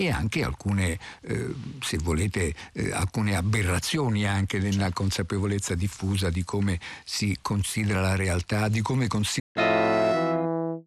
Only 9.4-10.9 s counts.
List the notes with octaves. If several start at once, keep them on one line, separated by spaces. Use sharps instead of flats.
F2 A2 F4 F#4 D#5 E5
E3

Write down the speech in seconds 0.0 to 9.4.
e anche alcune, eh, se volete, eh, alcune aberrazioni anche nella consapevolezza diffusa di come si considera la realtà, di come si